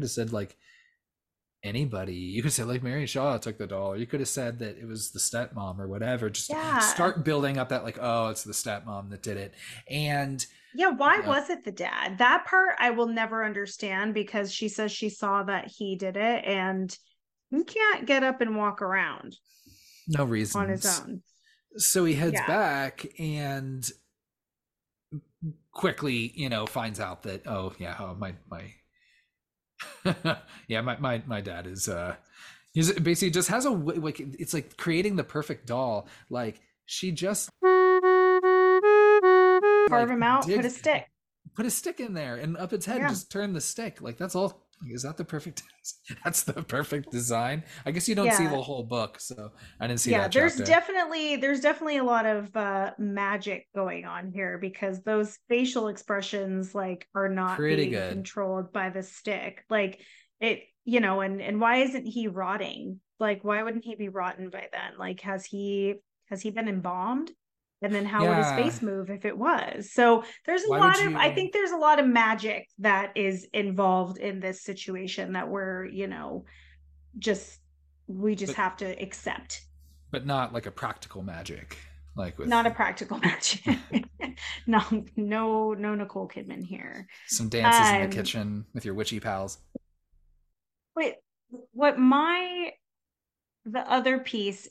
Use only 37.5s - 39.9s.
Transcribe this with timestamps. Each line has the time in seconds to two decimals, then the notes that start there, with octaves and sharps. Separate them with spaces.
37.62 F#4
38.02 F#4
38.42 F#4
38.82 G#4
39.22 F#4
39.62 G#4